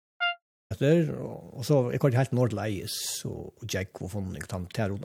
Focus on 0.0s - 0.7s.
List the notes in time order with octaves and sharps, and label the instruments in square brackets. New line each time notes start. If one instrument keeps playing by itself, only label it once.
[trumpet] F5